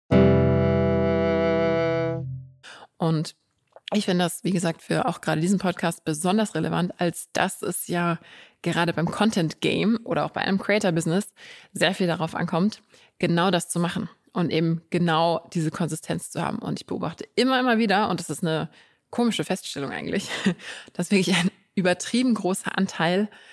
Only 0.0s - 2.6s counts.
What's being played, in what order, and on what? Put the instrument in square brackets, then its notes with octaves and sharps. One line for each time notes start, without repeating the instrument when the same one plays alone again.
[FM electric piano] F2 C3 [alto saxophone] E3 [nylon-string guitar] G3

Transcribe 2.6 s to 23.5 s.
Und ich finde das, wie gesagt, für auch gerade diesen Podcast besonders relevant, als dass es ja gerade beim Content Game oder auch bei einem Creator Business sehr viel darauf ankommt, genau das zu machen und eben genau diese Konsistenz zu haben. Und ich beobachte immer, immer wieder, und das ist eine komische Feststellung eigentlich, dass wirklich ein übertrieben großer Anteil